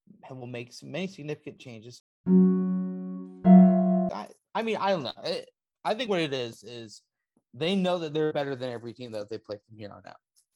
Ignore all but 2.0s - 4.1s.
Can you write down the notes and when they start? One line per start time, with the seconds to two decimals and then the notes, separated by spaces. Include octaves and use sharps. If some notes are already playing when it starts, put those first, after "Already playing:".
2.26 F#3 C#4
3.44 F#3 F4 E5 F5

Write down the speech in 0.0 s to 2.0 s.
will make some many significant changes?